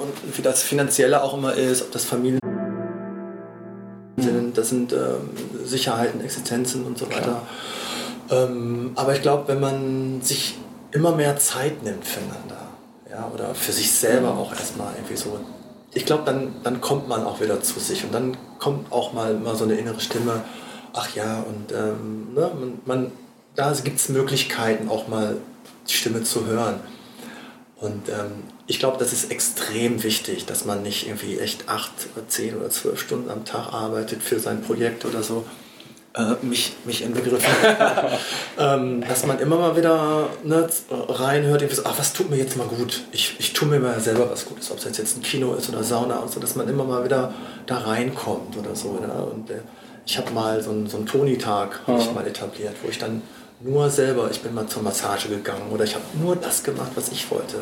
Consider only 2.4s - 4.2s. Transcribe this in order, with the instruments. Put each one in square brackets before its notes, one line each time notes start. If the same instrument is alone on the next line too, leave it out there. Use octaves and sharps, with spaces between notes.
[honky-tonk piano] A#2 F3 G3 E4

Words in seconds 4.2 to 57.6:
mhm. sind, das sind ähm, Sicherheiten, Existenzen und so weiter. Ähm, aber ich glaube, wenn man sich immer mehr Zeit nimmt füreinander, ja, oder für sich selber auch erstmal irgendwie so, ich glaube, dann, dann kommt man auch wieder zu sich und dann kommt auch mal, mal so eine innere Stimme, ach ja, und ähm, ne, man, man, da gibt es Möglichkeiten, auch mal die Stimme zu hören. Und ähm, ich glaube, das ist extrem wichtig, dass man nicht irgendwie echt acht oder zehn oder zwölf Stunden am Tag arbeitet für sein Projekt oder so. Äh, mich, mich inbegriffen. ähm, dass man immer mal wieder ne, reinhört, irgendwie so, ach, was tut mir jetzt mal gut? Ich, ich tue mir mal selber was Gutes, ob es jetzt ein Kino ist oder Sauna und so, dass man immer mal wieder da reinkommt oder so. Ne? Und äh, ich habe mal so einen, so einen Toni-Tag ja. mal etabliert, wo ich dann nur selber, ich bin mal zur Massage gegangen oder ich habe nur das gemacht, was ich wollte.